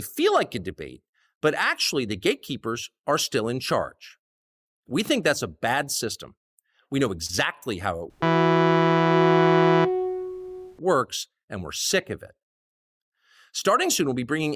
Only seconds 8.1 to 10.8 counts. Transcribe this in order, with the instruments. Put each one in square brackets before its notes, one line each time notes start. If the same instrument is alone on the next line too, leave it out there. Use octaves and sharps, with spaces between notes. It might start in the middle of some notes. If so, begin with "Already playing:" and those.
[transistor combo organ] E3 [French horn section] F#4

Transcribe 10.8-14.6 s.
works, and we're sick of it. Starting soon, we'll be bringing